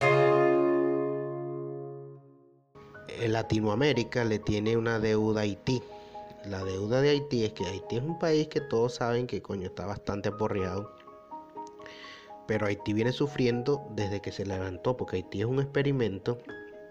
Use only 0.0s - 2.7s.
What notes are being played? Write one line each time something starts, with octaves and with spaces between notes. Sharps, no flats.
C#3 F4 D#5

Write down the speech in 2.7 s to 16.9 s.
Latinoamérica le tiene una deuda a Haití. La deuda de Haití es que Haití es un país que todos saben que coño está bastante aporreado. Pero Haití viene sufriendo desde que se levantó, porque Haití es un experimento